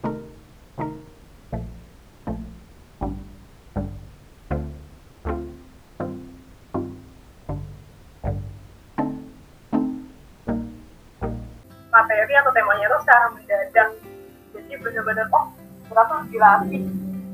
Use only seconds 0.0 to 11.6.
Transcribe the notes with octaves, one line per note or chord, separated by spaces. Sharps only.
C3 D#3 A3 D#4 A#4
C3 D#3 A3 D#4 A#4
A#1 A#2 F3 A3
A#1 A#2 F3 A3
A1 G2 D3 G3
A1 G2 D3 G3
D2 D3 A3 C4 F4
D2 D3 A3 C4 F4
G2 D#3 G3 C4 F4
G2 D#3 G3 C4 F4
A1 G2 D3
A1 G2 D3
D3 A3 C4 D#4 A4
D3 A3 C4 D#4 A4
A#1 A#2 G3 A#3 D#4
A#1 A#2 G3 A#3 D#4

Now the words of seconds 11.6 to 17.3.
materi atau temanya itu secara mendadak. Jadi benar-benar oh kita tuh dilatih